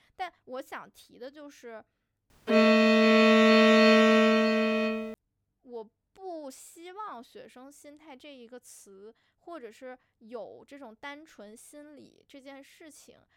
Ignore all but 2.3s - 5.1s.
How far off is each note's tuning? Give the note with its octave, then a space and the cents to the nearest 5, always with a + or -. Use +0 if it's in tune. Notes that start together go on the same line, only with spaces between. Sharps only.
A3 +20 D#5 +10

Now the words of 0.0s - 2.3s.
但我想提的就是，